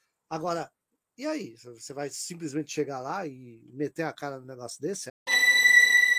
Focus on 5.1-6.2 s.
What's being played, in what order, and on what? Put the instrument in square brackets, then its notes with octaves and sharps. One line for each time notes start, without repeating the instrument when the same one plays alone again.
[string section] B6